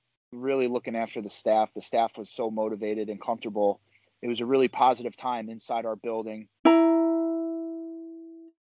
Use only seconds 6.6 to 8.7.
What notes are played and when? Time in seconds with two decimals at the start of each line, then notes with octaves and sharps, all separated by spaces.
6.65 E4 A#5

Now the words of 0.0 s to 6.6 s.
really looking after the staff. The staff was so motivated and comfortable. It was a really positive time inside our building.